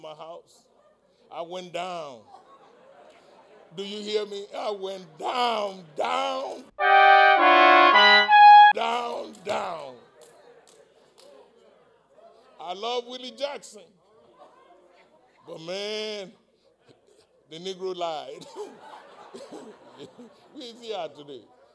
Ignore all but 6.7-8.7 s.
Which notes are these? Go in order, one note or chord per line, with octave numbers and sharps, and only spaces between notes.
G4 D5 D#5 F#5 G5
D4 E4 F4 C#5 F#5
G#3 G4 B5
G#5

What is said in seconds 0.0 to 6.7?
my house. I went down. Do you hear me? I went down, down,